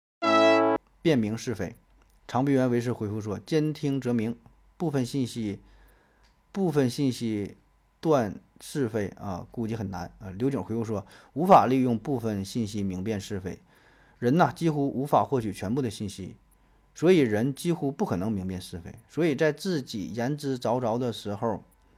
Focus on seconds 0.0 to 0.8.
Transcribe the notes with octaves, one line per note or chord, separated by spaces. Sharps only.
A2 A3 C#4 E4 E5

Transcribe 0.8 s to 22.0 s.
辨明是非？长臂猿为师回复说：兼听则明。部分信息，部分信息断是非啊，估计很难啊。刘景回复说，无法利用部分信息明辨是非，人呐几乎无法获取全部的信息，所以人几乎不可能明辨是非。所以在自己言之凿凿的时候，